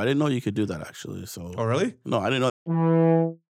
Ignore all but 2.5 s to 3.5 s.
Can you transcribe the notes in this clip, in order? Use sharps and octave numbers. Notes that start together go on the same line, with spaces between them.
E3